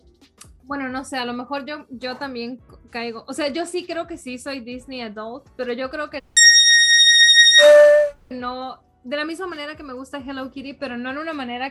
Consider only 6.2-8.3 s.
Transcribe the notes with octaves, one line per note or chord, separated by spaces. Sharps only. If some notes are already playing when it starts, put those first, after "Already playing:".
A#6
D5